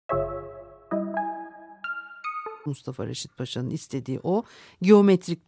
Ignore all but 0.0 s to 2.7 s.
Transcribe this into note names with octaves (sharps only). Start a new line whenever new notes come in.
G1 F4 G#4 C#5 E5
G3 E4 D#5
E4 G#5
F6
D#6 C#7
A4